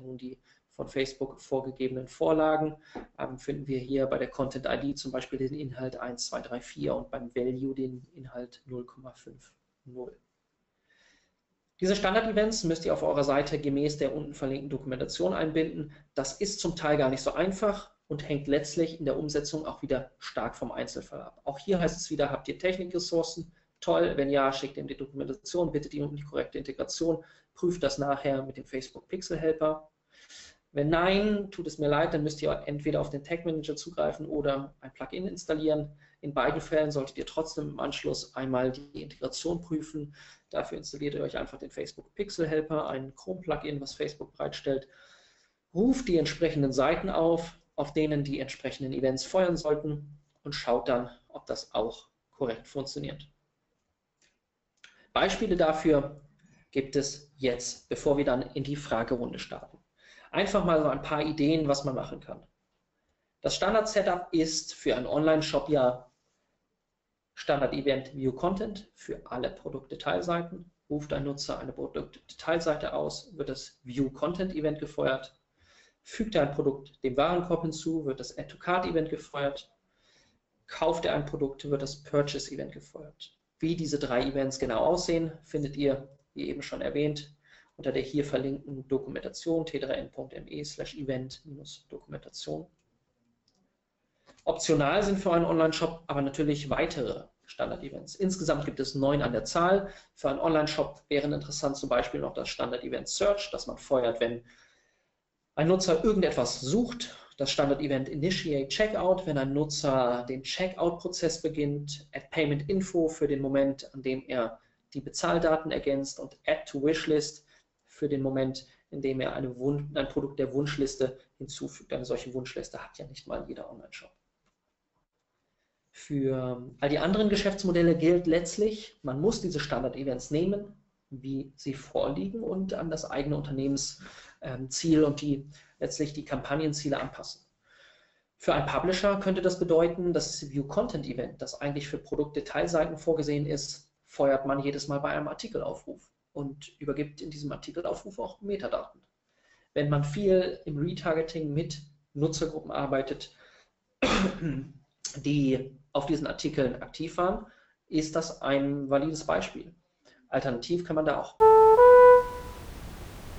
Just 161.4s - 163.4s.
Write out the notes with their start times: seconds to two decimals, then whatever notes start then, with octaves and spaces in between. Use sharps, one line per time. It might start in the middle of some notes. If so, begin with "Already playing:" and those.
Already playing: A4
161.77 B4